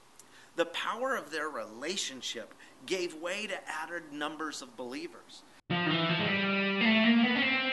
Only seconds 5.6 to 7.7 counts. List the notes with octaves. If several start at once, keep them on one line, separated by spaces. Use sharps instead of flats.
F3
D#3
E3
F3
G#3
G3
A#3
A3
A#3
B3
C#4
C4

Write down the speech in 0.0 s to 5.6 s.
The power of their relationship gave way to added numbers of believers.